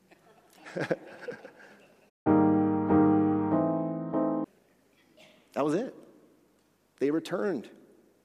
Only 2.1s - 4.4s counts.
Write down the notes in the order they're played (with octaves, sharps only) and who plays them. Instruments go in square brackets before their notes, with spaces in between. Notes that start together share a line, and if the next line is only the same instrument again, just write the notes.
[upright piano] G#2 D#3 G3 A#3 D#4
G#2 D#3 G3 A#3 D#4
E3 A3 C4 D#4
E3 A3 C4 D#4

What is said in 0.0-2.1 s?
that